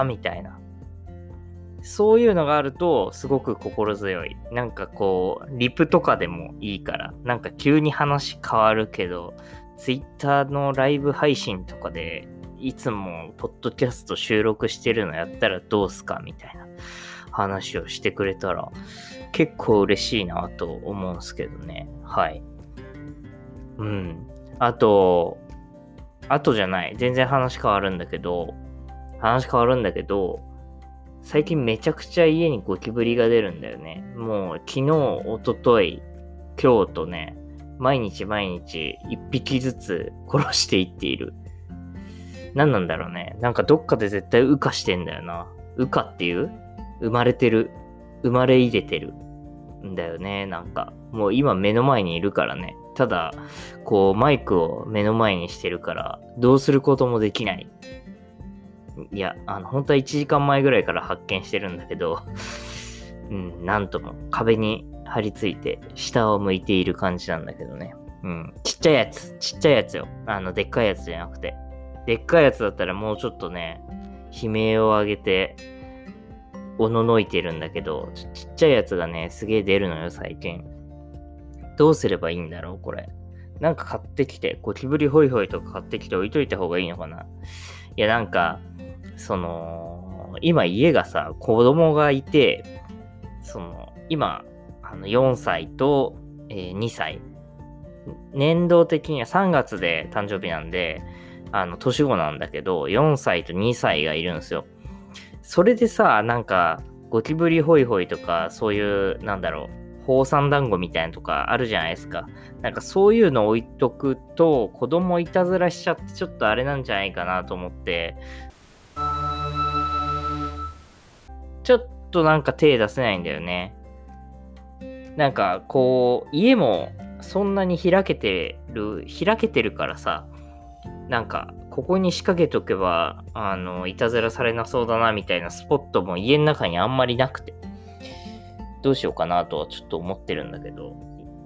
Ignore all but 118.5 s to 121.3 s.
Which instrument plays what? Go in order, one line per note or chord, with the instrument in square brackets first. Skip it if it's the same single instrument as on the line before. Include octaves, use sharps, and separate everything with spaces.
[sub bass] D#2 [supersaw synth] D3 [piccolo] E6